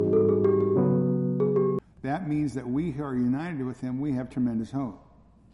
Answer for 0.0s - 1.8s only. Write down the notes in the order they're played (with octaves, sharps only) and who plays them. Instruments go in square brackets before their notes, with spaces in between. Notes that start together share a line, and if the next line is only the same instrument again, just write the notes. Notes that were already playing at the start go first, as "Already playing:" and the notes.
Already playing: [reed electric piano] G#2 E3 G3 C4 D#4 [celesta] F#4 G#4
[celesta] A4
G#4
G4
G4
[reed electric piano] C#3 F#3 B3
[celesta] G#4
G4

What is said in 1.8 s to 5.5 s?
That means that we who are united with him, we have tremendous hope.